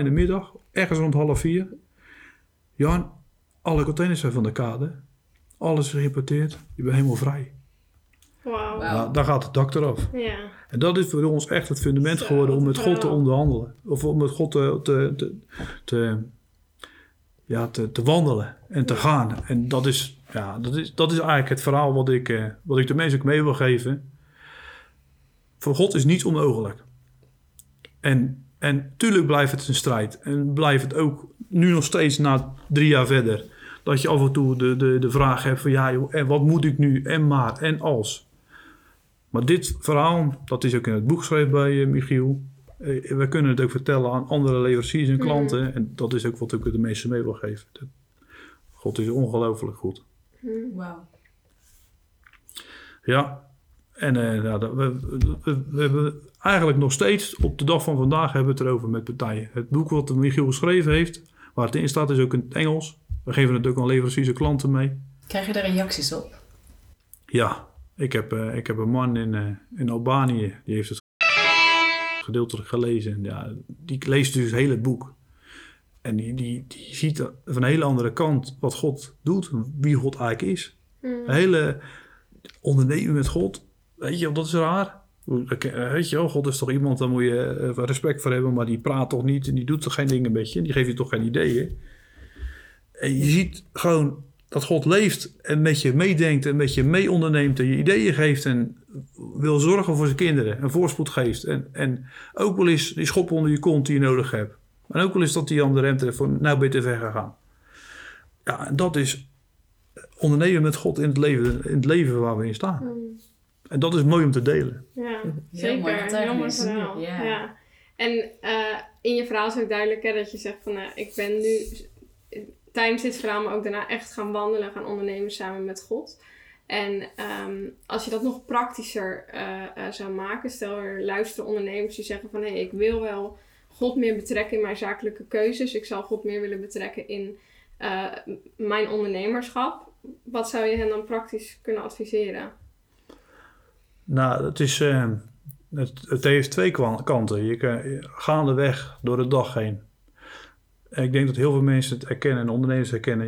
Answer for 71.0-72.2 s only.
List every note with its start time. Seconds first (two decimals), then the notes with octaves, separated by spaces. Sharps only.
71.23 E5
71.30 D5
71.37 G#4
71.44 E4